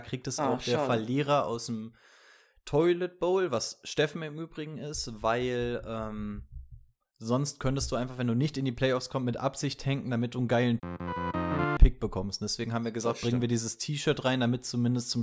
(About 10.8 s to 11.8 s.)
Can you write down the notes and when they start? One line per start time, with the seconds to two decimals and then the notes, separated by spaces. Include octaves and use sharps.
10.83 F2
11.00 F2
11.08 B4
11.16 F2
11.34 F2 D#4
11.51 D3
11.59 F4